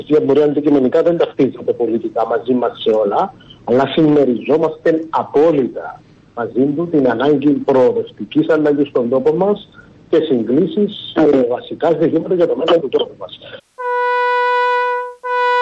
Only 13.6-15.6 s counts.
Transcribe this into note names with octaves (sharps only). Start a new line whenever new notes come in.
B4
B4